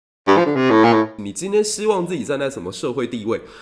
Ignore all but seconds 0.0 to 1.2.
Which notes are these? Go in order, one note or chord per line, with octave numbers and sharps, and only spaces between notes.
G2
F3
D3
C3
A2
A#2
A2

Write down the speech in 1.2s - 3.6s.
你今天希望自己站在什么社会地位？